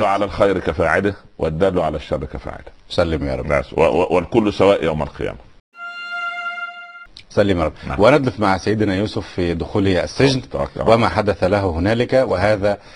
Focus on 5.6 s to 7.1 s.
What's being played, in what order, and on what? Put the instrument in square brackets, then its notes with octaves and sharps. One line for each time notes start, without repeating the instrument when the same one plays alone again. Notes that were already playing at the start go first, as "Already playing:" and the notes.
[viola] F5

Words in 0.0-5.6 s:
على الخير كفاعله والدال على الشر كفاعله. سلم يا رب. و- والكل سواء يوم القيامة.